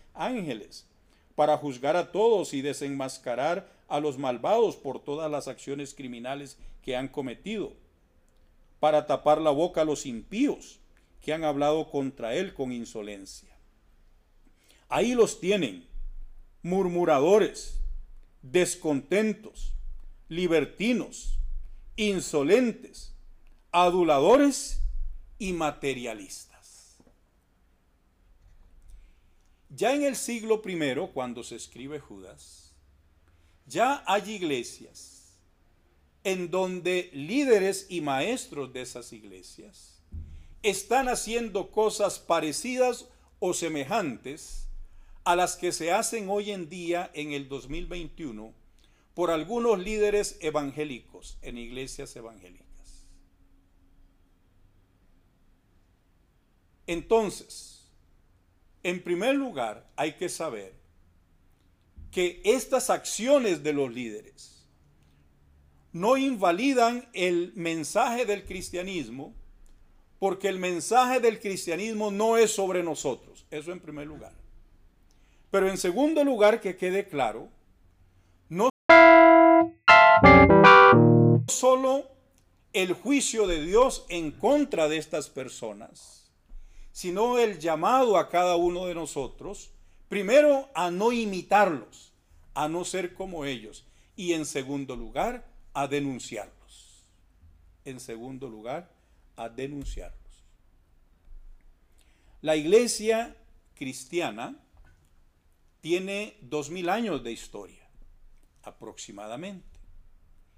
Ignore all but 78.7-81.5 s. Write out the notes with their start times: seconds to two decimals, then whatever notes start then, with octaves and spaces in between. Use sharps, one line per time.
78.89 E4 E5 F5
79.88 E5 F5 A5 C6 E6 F6
80.22 B1 F2 C#4 G4 D5 C7
80.49 E3 G3
80.64 G4 B4 G5 C#6 D6 F6
80.92 A#2 D#3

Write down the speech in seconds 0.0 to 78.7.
ángeles, para juzgar a todos y desenmascarar a los malvados por todas las acciones criminales que han cometido, para tapar la boca a los impíos que han hablado contra él con insolencia. Ahí los tienen, murmuradores, descontentos, libertinos, insolentes, aduladores y materialistas. Ya en el siglo I, cuando se escribe Judas, ya hay iglesias en donde líderes y maestros de esas iglesias están haciendo cosas parecidas o semejantes a las que se hacen hoy en día en el 2021 por algunos líderes evangélicos en iglesias evangélicas. Entonces, en primer lugar, hay que saber que estas acciones de los líderes no invalidan el mensaje del cristianismo, porque el mensaje del cristianismo no es sobre nosotros, eso en primer lugar. Pero en segundo lugar, que quede claro, no